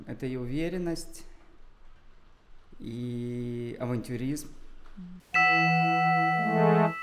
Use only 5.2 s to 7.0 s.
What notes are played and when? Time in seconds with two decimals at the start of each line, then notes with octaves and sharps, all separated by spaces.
5.34 E3 F#5 E6 B6 E7
6.37 G#3 A3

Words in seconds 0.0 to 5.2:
Это и уверенность, и авантюризм. Mm-hmm.